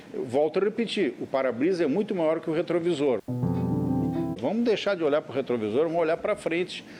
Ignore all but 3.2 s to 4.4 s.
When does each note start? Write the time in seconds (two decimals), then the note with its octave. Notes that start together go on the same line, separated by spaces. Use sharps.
3.28 B2
3.43 F2
3.57 G3
3.71 D3
3.86 C4
4.00 E3
4.15 E4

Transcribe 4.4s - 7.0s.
Vamos deixar de olhar para o retrovisor, vamos olhar para frente.